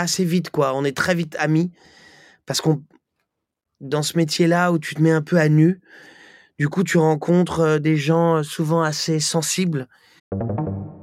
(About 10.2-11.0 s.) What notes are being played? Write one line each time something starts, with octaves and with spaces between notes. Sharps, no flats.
G2
A#2
G#2
D#3
G2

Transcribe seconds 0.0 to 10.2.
assez vite quoi. On est très vite amis parce qu'on dans ce métier-là où tu te mets un peu à nu, du coup tu rencontres euh, des gens euh, souvent assez sensibles,